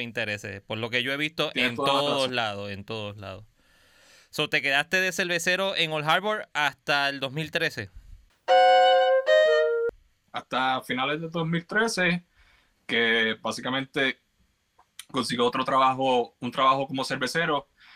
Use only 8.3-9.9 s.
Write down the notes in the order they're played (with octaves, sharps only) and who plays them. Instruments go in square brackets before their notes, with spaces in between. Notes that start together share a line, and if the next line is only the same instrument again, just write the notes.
[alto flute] C5 [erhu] F#5
[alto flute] C5 [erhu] D#5
[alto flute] A#4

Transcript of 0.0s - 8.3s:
intereses, por lo que yo he visto en todos lados, en todos lados. So, ¿te quedaste de cervecero en Old Harbor hasta el 2013?